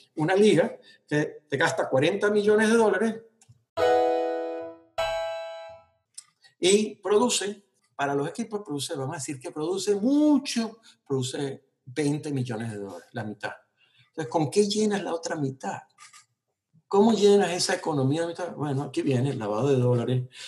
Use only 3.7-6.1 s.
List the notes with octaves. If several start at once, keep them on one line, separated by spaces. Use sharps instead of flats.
E4 G#4 B4 D#5 F#5
E5 G5 G#5 B5 C#6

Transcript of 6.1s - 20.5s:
y produce, para los equipos, produce, vamos a decir que produce mucho, produce 20 millones de dólares, la mitad. Entonces, ¿con qué llenas la otra mitad? ¿Cómo llenas esa economía? Bueno, aquí viene el lavado de dólares,